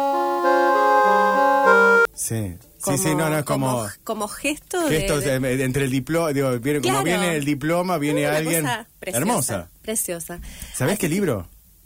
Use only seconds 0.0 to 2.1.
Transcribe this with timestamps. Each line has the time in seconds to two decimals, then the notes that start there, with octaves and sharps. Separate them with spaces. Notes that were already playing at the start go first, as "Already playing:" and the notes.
Already playing: C#4
0.13 F4
0.43 C#4 C5
0.74 G#4
1.04 G3
1.34 C#4
1.65 G3 A#4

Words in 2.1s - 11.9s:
Sí. Como, sí, sí, no, no, es como... como, gesto de- Gestos de, de- entre el diploma, digo, viene, como Claro. viene el diploma, viene Una alguien. cosa preciosa, Hermosa. Preciosa. ¿Sabés qué libro?